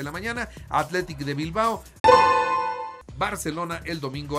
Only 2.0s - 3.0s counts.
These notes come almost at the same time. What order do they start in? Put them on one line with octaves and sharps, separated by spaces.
A5 B4 C6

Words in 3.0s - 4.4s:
Barcelona el domingo